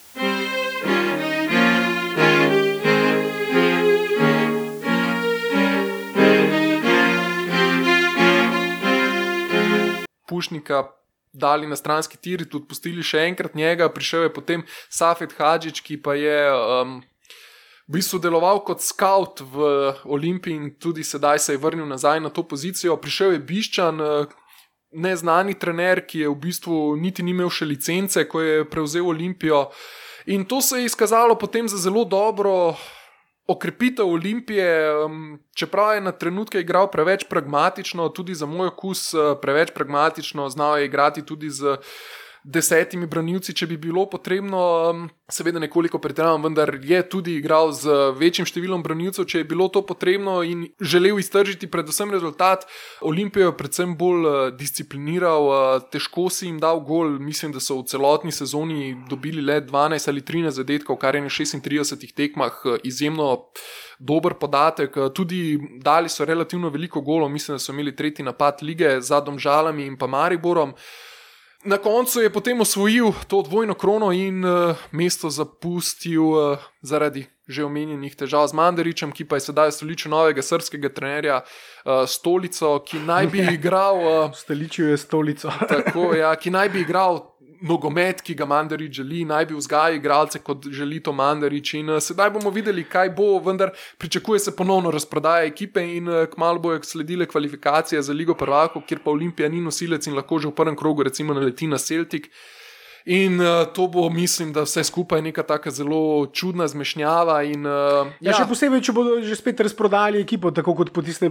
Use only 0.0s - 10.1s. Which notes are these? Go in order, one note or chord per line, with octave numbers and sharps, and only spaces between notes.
G3 C4 C5
D#3 G3 C#4 F4
D#4
F3 A#3 C#4 F4
D#3 G#3 C#4 F4
G4
D#3 G#3 C4 G#4
F3 C4
D#3 A#3 C#4
F3 A#3 C#4 A#4
G3 C#4
D#3 G3 C4 G#4
D#4
F3 A#3 C#4 F4
F3 C4 G4
F4
F3 A#3 C#4 F4
F4
G3 C4 F4
F3 G#3 C4 F4